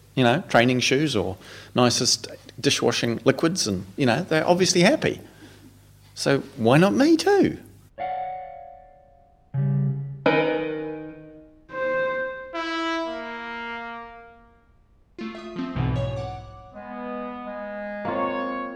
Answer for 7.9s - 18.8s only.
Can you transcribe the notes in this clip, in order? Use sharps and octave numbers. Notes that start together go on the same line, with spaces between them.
C#5 D5 F5 F#5
C#3 G3
D#3 A#4 B4 D#5 G#5
C5
E4
A#3
A3 F4
E5 D#6
F3 C4
B1 G#2 B2 E3
C#5
F#5 D6
G#3 B3
G#3
A#3 C4 F4 C#5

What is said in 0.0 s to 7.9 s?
you know, training shoes or nicest dishwashing liquids, and, you know, they're obviously happy. So why not me too?